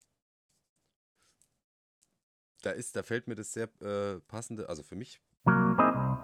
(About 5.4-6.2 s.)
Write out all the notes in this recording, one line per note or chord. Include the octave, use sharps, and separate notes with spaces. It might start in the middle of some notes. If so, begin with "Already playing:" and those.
C2 F#3 A#3
A#3 C4 D#4 E4 G#4 D#5
C2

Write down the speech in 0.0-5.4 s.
Da ist, da fällt mir das sehr äh, passende, also für mich